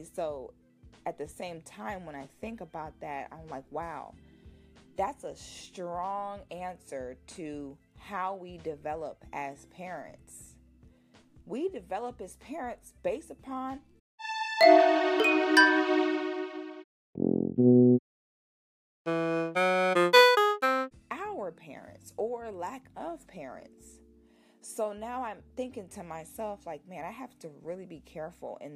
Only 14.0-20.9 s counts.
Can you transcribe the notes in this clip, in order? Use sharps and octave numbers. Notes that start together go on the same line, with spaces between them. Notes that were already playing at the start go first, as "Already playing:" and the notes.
A5
D#4 F#4 E5 F5
A4 D#7
B5 G6 A6
F1
B2
E3
F#3
F3
B4
G#4
C4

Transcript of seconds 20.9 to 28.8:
our parents or lack of parents. So now I'm thinking to myself, like, man, I have to really be careful in